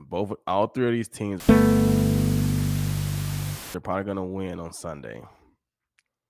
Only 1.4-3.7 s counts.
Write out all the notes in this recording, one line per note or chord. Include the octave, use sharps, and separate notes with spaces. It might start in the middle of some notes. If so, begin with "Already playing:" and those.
G1 A3 B3